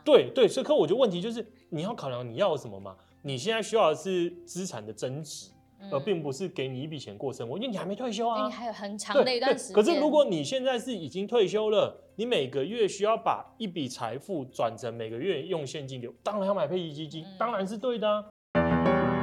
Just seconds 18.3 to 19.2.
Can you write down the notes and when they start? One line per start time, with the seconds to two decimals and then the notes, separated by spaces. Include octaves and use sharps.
18.55 E2 D5
18.71 E2
18.85 G3 C#5
19.02 B2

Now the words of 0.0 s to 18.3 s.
对对，所以可我觉得问题就是你要考量你要什么嘛？你现在需要的是资产的增值，嗯、而并不是给你一笔钱过生活，因为你还没退休啊，你还有很长的一段时间。可是如果你现在是已经退休了，你每个月需要把一笔财富转成每个月用现金流，当然要买配息基金，嗯、当然是对的啊。